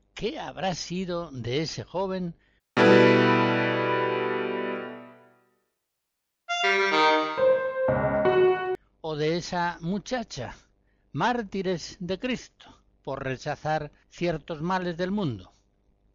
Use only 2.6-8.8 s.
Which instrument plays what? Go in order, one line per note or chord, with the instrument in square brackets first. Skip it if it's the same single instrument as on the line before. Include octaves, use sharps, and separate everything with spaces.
[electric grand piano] B2 G3 E4 A4 B4
[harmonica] F5
G3
G3
D#3
[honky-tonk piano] C5
C#2
F#4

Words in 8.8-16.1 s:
o de esa muchacha, mártires de Cristo, por rechazar ciertos males del mundo.